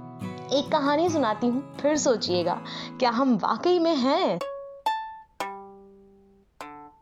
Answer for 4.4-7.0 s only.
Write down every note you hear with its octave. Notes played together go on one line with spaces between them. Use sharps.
C#5
A5
G3
D3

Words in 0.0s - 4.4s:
एक कहानी सुनाती हूँ, फिर सोचिएगा, क्या हम वाकई में हैं,